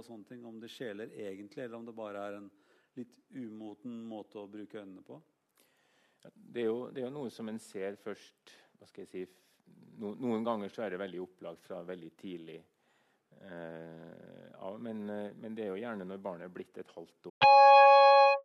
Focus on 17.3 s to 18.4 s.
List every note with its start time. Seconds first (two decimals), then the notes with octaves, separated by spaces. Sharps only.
17.44 C#5 G#5